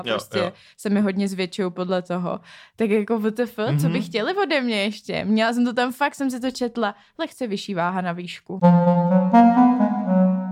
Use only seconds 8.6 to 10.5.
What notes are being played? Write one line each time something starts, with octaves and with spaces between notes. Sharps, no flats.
F3
F3
F#3
A#3
B3
G#3
F#3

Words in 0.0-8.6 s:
Jo, prostě jo. se mi hodně zvětšují podle toho. Tak jako WTF, mm-hmm. co Mhm. By chtěli ode mě ještě? Měla jsem to tam fakt, jsem si to četla, lehce vyšší váha na výšku.